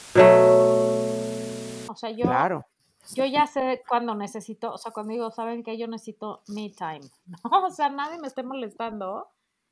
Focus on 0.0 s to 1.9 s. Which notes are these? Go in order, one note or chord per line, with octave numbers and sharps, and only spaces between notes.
B2 F#3 A3